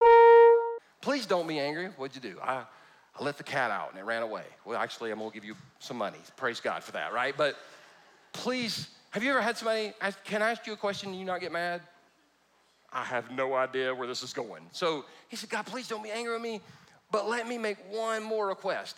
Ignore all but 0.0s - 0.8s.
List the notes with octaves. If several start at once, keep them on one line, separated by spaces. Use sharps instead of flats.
A#4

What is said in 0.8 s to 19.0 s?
Please don't be angry. What'd you do? I I let the cat out and it ran away. Well, actually, I'm gonna give you some money. Praise God for that, right? But please, have you ever had somebody, ask, can I ask you a question and you not get mad? I have no idea where this is going. So he said, God, please don't be angry with me, but let me make one more request.